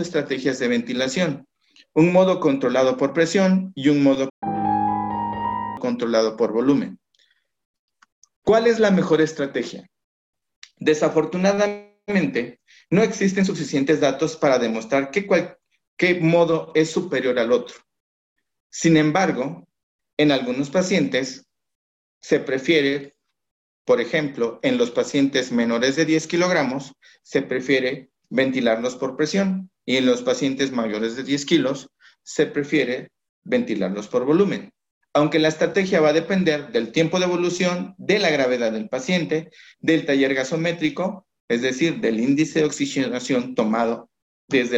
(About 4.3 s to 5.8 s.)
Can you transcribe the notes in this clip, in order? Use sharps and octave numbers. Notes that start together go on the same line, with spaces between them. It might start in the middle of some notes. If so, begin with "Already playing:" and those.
G#2 E3 G5
G#5
B5
A#5
A#5
B5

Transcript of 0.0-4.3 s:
estrategias de ventilación, un modo controlado por presión y un modo